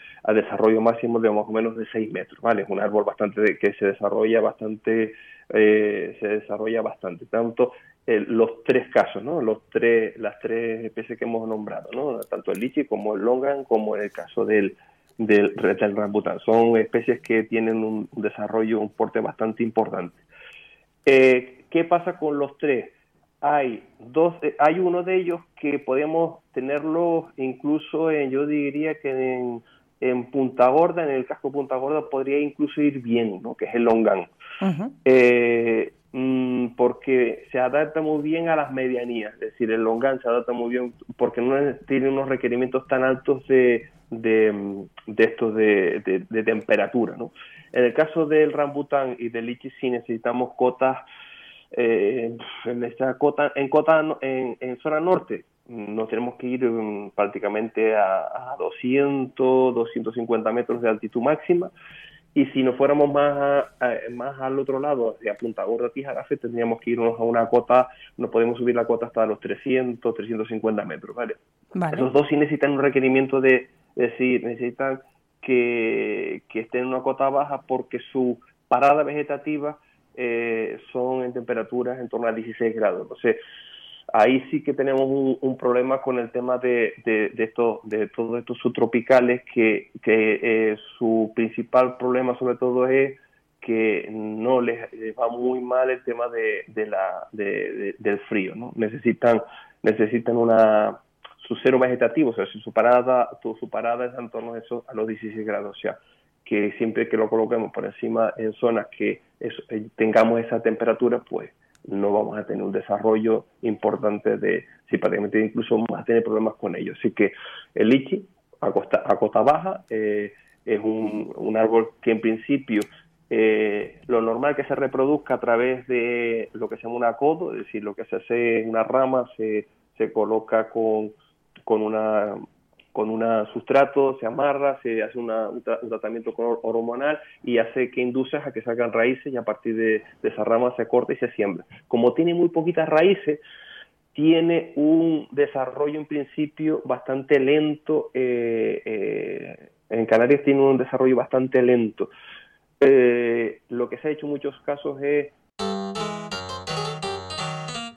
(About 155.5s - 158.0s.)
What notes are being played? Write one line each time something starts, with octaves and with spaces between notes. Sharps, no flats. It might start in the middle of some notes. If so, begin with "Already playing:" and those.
G2 A4
E3 G#3 A4
F#2 A#4
C5
D#3 F#3 B4
G#4
A4
F#2 G4
D#4
D#3 F#3 D4
B3
A#3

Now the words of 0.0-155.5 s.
al desarrollo máximo de más o menos de 6 metros, ¿vale? Es un árbol bastante que se desarrolla bastante, eh, se desarrolla bastante. Tanto eh, los tres casos, ¿no? Los tres, las tres especies que hemos nombrado, ¿no? Tanto el lichi como el longan, como el caso del, del, del rambután. Son especies que tienen un desarrollo, un porte bastante importante. Eh, ¿Qué pasa con los tres? Hay dos, eh, hay uno de ellos que podemos tenerlo incluso en, yo diría que en, Punta Gorda, en el casco Punta Gorda podría incluso ir bien, ¿no? que es el longan, eh, mm, porque se adapta muy bien a las medianías, es decir, el longan se adapta muy bien porque no tiene unos requerimientos tan altos de, de, de estos de, de, temperatura. ¿no? En el caso del rambután y del lichi sí necesitamos cotas eh, en esta cota, en cota en, en, zona norte. Nos tenemos que ir um, prácticamente a, a, 200, 250 metros de altitud máxima. Y si nos fuéramos más más al otro lado, hacia Punta Gorda, Tijarafe, tendríamos que irnos a una cota, no podemos subir la cota hasta los 300, 350 metros, ¿vale? Esos dos sí necesitan un requerimiento de, decir, necesitan que, que estén en una cota baja porque su parada vegetativa eh, son en temperaturas en torno a 16 grados. Entonces, ahí sí que tenemos un, problema con el tema de, de, de, de todos estos subtropicales, que, que eh, su principal problema sobre todo es que no les, va muy mal el tema de, de la, del frío, ¿no? Necesitan, necesitan una, su cero vegetativo, o sea, si su parada, su parada es en torno a, eso, a los 16 grados, o sea, que siempre que lo coloquemos por encima en zonas que eh, tengamos esa temperatura, pues no vamos a tener un desarrollo importante de, si prácticamente incluso vamos a tener problemas con ellos. Así que el lichi a costa, a costa baja eh, es un, un, árbol que en principio eh, lo normal que se reproduzca a través de lo que se llama un acodo, es decir, lo que se hace en una rama se, se coloca con, con una con un sustrato, se amarra, se hace un, tratamiento hormonal y hace que induce a que salgan raíces y a partir de, esa rama se corta y se siembra. Como tiene muy poquitas raíces, tiene un desarrollo en principio bastante lento. Eh, eh, en Canarias tiene un desarrollo bastante lento. Eh, lo que se ha hecho en muchos casos es